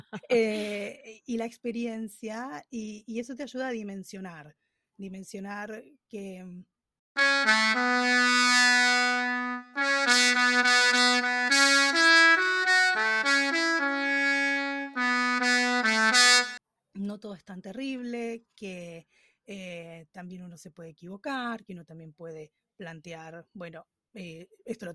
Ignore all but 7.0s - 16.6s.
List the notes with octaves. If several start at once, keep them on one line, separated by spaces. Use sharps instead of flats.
C#4
A3
B3
C#4
B3
B3
B3
B3
B3
C#4
E4
F#4
F#4
A3
C#4
E4
C#4
B3
B3
A3
B3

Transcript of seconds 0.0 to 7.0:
Eh, y la experiencia, y, y eso te ayuda a dimensionar, dimensionar que